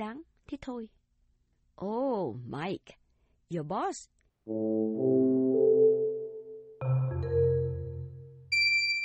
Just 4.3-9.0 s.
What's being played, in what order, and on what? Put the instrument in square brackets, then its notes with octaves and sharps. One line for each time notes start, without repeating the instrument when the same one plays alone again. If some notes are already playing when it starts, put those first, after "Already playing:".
[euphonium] A2
C3
A4
[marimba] C3
F2
A#4
[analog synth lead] D7